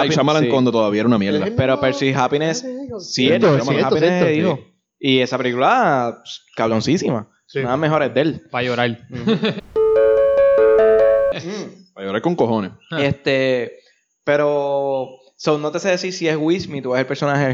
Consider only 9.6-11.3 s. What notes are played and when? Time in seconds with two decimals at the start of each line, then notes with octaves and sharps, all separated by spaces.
9.76 A4
9.96 C#5
10.17 C#5
10.37 C#5
10.58 A4
10.79 E5
10.99 C#5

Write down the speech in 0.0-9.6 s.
Night Shyamalan sí. cuando todavía era una mierda. Pero no- Pursuit of Happiness, sí, Cierto, of cierto, Happiness sí. Y esa película, pss, cabroncísima. Sí. Nada mejor es de él. Para llorar.